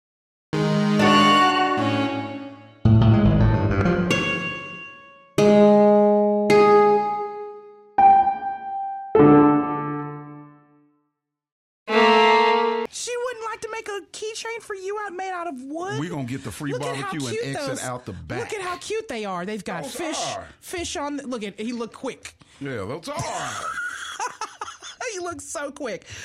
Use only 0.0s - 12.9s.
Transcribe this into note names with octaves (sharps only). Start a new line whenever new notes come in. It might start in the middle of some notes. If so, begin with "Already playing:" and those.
D#3 G#3
D4 F#4 C#5 F5 F#6
A2 C#4
A2
A2
G#3
G#1
A2
G2
G2
F3
C#5
G#3
G#4
G5
D3 A4
A3 A#3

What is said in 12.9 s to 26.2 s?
She wouldn't like to make a keychain for you out made out of wood. We're gonna get the free Look barbecue and exit those- out the back. Look at how cute they are. They've got Those fish, are. fish on. Look at he look quick. Yeah, that's all. he looks so quick.